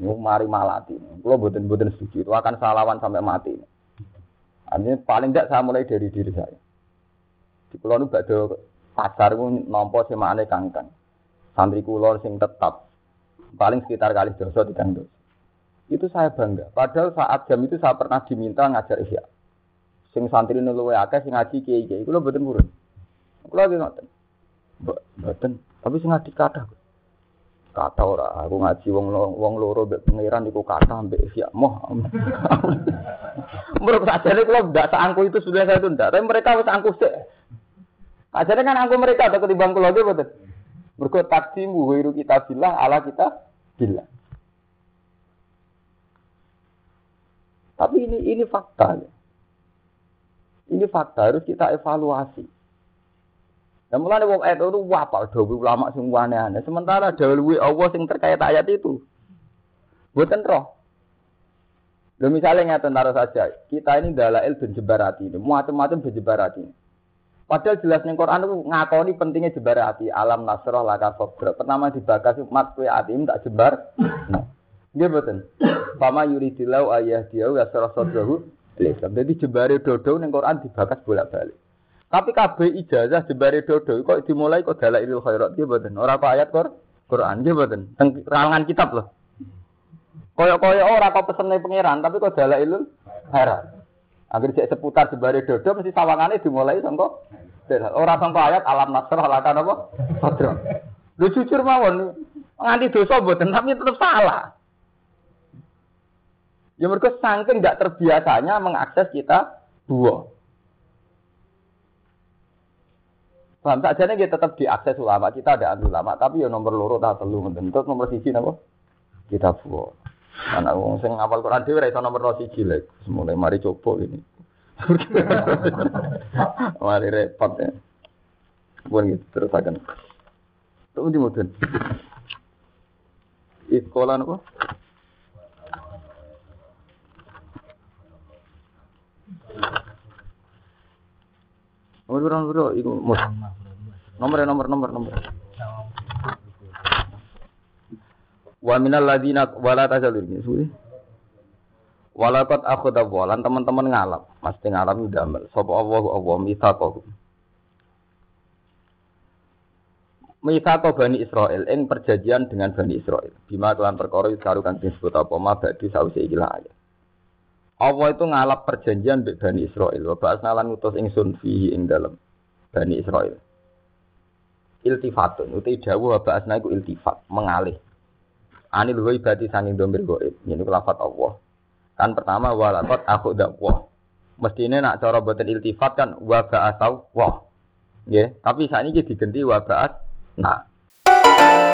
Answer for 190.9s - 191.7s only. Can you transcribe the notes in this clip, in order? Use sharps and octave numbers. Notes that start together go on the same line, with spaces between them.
F#4 G4
D3 A#4 B5
F3 D4 A4